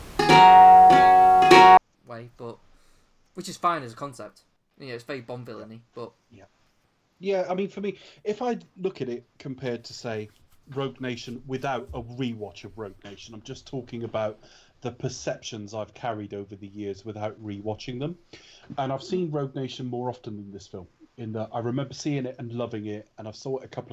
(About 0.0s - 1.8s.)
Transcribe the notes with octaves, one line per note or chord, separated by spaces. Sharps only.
G#4
F#3 C#4 F#4 A#4
F#3 C#4
G#4
F#3 C#4 F#4 A#4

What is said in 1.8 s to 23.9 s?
way, but which is fine as a concept. You know, it's very Bond villainy, but yeah, Yeah, I mean, for me, if I look at it compared to say Rogue Nation without a rewatch of Rogue Nation, I'm just talking about the perceptions I've carried over the years without rewatching them, and I've seen Rogue Nation more often than this film. In that, I remember seeing it and loving it, and I've saw it a couple